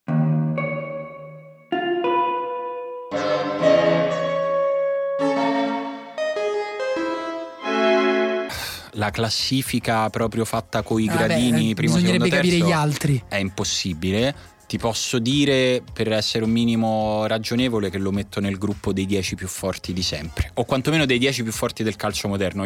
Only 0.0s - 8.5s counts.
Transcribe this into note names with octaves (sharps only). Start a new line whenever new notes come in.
D#2
C#5
F4
B4
G2 D3 C5
E2 C#3 D#5
C#5
C#4 A4
A3
D#5
G#4
C5
E4
A3 C#4 F#4 E5 G#5 C6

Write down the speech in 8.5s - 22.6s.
la classifica proprio fatta con i vabbè, gradini eh, primo, secondo, bisognerebbe capire terzo gli altri. è impossibile. Ti posso dire, per essere un minimo ragionevole, che lo metto nel gruppo dei 10 più forti di sempre, o quantomeno dei 10 più forti del calcio moderno.